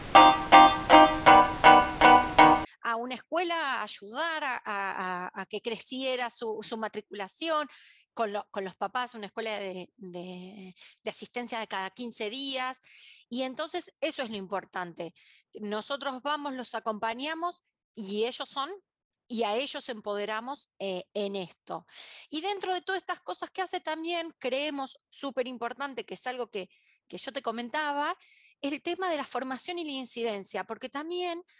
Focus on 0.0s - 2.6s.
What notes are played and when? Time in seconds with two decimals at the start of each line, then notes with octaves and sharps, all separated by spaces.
0.15 F3 C4 D#4 G4
0.52 F3 C4 D#4 G4
0.90 F3 C4 D#4 G4
1.26 D#3 G3 B3
1.64 D#3 G3 B3
2.01 D#3 G3 B3
2.38 D#3 G3 B3